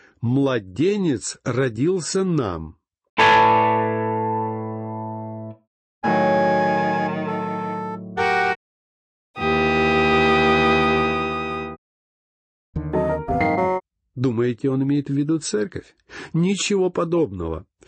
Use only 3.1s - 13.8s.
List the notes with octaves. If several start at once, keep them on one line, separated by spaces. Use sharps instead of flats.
A2 A4 B4 C#5 D5 G#5
A2 D#3 F#3 G#5
A4
F#4 G4 A#4 F#5
D#2 E3 G4 D#6
D#2 D3 D#3
F#3 C4 A4 D#5
A#4
G#1 E2 C3 B3 F5
F#1 F2 G#2 D#3 B6 C7
F#3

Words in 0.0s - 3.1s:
«младенец родился нам»?